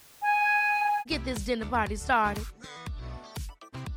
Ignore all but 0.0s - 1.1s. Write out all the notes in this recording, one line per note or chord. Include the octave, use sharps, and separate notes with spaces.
G#5
G#5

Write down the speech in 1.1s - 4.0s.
get this dinner party started.